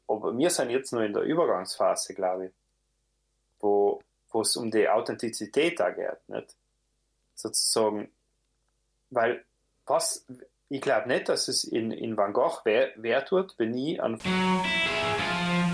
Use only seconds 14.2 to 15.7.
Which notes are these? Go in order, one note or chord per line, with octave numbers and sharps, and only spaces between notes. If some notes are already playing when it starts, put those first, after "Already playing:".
F#3
E4
G#4 E5
F3 F4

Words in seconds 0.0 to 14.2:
Aber wir sind jetzt nur in der Übergangsphase, glaube ich, wo, es um die Authentizität da geht, nicht? Sozusagen, weil was, ich glaube nicht, dass es in, in Van Gogh wer, wer tut, wenn ich einen